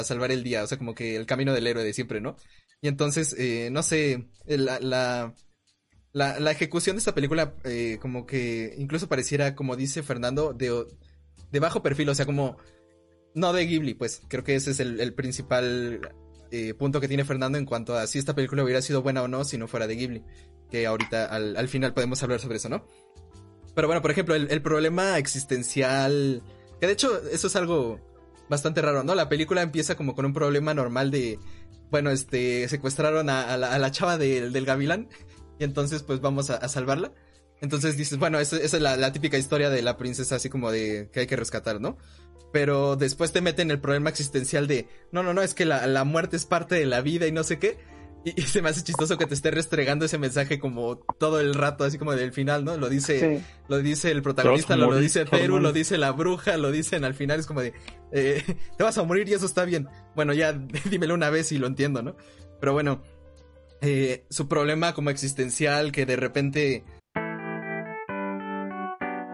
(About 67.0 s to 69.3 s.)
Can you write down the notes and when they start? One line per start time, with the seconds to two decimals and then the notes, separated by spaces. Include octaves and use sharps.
67.16 E3 A3 E4 A4
67.39 G4
67.62 G4
67.85 A4
68.09 G3 D4 B4
68.40 A4
68.71 F#4
69.01 F#3 B3 D4 G4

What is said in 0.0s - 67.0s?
salvar el día, o sea, como que el camino del héroe de siempre, ¿no? Y entonces, eh, no sé, la, la, la, la ejecución de esta película eh, como que incluso pareciera, como dice Fernando, de, de bajo perfil, o sea, como no de Ghibli, pues creo que ese es el principal eh, punto que tiene Fernando en cuanto a si esta película hubiera sido buena o no si no fuera de Ghibli. Que ahorita al, al final podemos hablar sobre eso, ¿no? Pero bueno, por ejemplo, el, problema existencial, que de hecho eso es algo bastante raro, ¿no? La película empieza como con un problema normal de, bueno, este, secuestraron a, la, a la chava del- del gavilán y entonces pues vamos a, salvarla. Entonces dices, bueno, esa, esa es la, la típica historia de la princesa así como de que hay que rescatar, ¿no? Pero después te meten el problema existencial de, no, no, no, es que la, la muerte es parte de la vida y no sé qué. Y, y se me hace chistoso que te esté restregando ese mensaje como todo el rato, así como del final, ¿no? Lo dice, Sí. lo dice el protagonista, lo, lo dice Teru, lo dice la bruja, lo dicen al final, es como de, eh, te vas a morir y eso está bien. Bueno, ya dímelo una vez y lo entiendo, ¿no? Pero bueno, eh, su problema como existencial que de repente